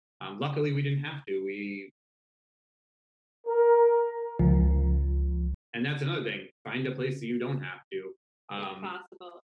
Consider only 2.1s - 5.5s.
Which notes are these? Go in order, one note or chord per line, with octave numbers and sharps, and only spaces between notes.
A#4
C#2 F3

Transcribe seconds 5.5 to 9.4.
and that's another thing. Find a place that you don't have to, um, if possible.